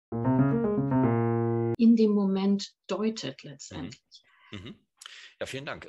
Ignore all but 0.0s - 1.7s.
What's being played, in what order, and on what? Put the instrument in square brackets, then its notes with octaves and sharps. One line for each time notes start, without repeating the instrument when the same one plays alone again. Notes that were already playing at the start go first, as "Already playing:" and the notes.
[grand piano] A#2
C3
C#3
A#3
G#3
C#3
C3
A#2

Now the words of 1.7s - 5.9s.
in dem Moment deutet letztendlich. Mhm. Mhm. Ja, vielen Dank.